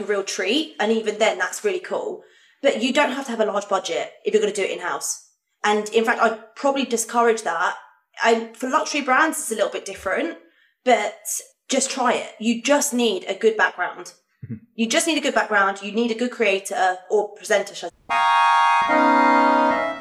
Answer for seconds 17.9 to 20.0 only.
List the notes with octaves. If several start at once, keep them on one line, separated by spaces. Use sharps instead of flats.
F5 G5 G#5 A#5 C#6 D#6
B3 C#4 D#4 D#5 F5
E5